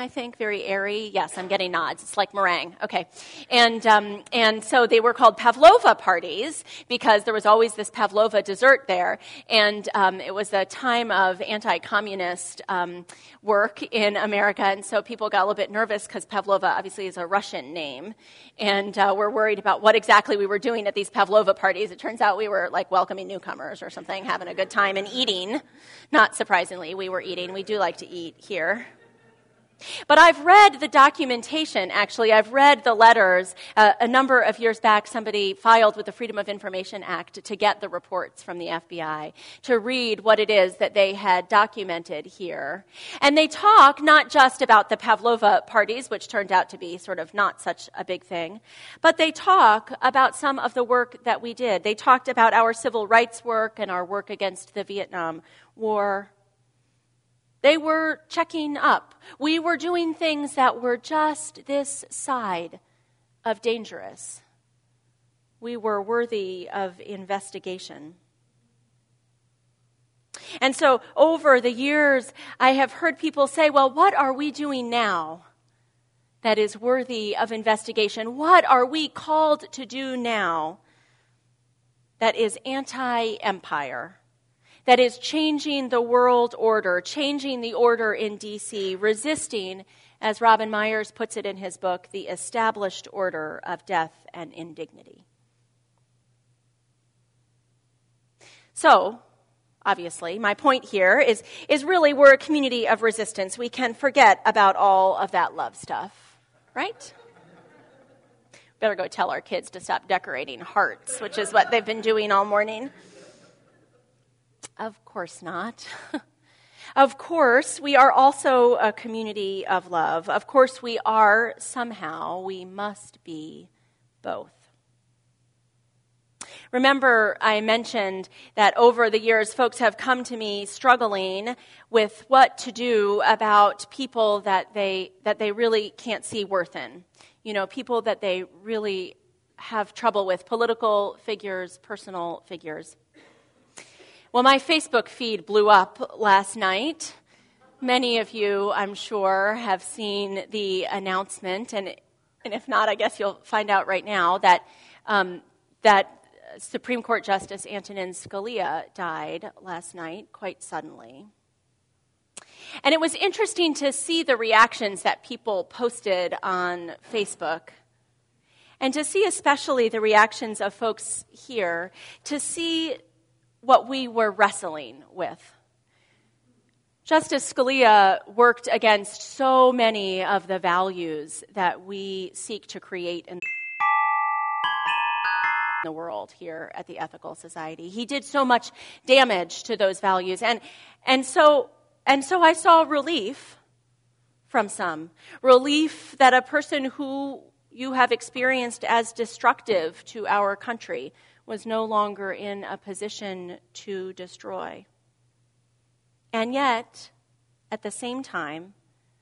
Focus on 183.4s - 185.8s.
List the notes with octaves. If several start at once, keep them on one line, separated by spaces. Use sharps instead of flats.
C7 E7
G#5 A5 D6 B6 D7
B5 C6 G#6 F#7 G7
A#5 B5 A6 D#7 E7 F#7
A#5 D#6 F#6 G#6
C#6 E6 A6 C7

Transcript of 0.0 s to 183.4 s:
I think very airy. Yes, I'm getting nods. It's like meringue. Okay, and um, and so they were called pavlova parties because there was always this pavlova dessert there, and um, it was a time of anti-communist um, work in America, and so people got a little bit nervous because pavlova obviously is a Russian name, and uh, we're worried about what exactly we were doing at these pavlova parties. It turns out we were like welcoming newcomers or something, having a good time and eating, not surprisingly, we were eating. We do like to eat here. But I've read the documentation, actually. I've read the letters. Uh, a number of years back, somebody filed with the Freedom of Information Act to get the reports from the FBI, to read what it is that they had documented here. And they talk not just about the Pavlova parties, which turned out to be sort of not such a big thing, but they talk about some of the work that we did. They talked about our civil rights work and our work against the Vietnam War. They were checking up. We were doing things that were just this side of dangerous. We were worthy of investigation. And so, over the years, I have heard people say, well, what are we doing now that is worthy of investigation? What are we called to do now that is anti empire? That is changing the world order, changing the order in DC, resisting, as Robin Meyers puts it in his book, the established order of death and indignity. So, obviously, my point here is, is really we're a community of resistance. We can forget about all of that love stuff, right? Better go tell our kids to stop decorating hearts, which is what they've been doing all morning. Of course not. of course, we are also a community of love. Of course, we are somehow, we must be both. Remember, I mentioned that over the years, folks have come to me struggling with what to do about people that they, that they really can't see worth in. You know, people that they really have trouble with, political figures, personal figures. Well, my Facebook feed blew up last night. Many of you, I'm sure, have seen the announcement, and, and if not, I guess you'll find out right now that, um, that Supreme Court Justice Antonin Scalia died last night quite suddenly. And it was interesting to see the reactions that people posted on Facebook. And to see especially the reactions of folks here, to see what we were wrestling with. Justice Scalia worked against so many of the values that we seek to create in